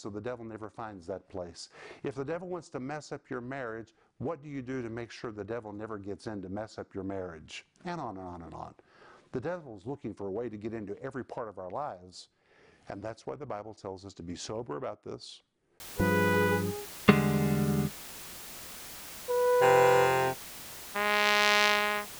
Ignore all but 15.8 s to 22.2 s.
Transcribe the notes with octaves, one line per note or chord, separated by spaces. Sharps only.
G2 F3 G#4 B4
E2 D3 G3 G#3
B4
F2 C3
G#3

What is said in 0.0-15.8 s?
so the devil never finds that place? If the devil wants to mess up your marriage, what do you do to make sure the devil never gets in to mess up your marriage? And on and on and on. The devil is looking for a way to get into every part of our lives. And that's why the Bible tells us to be sober about this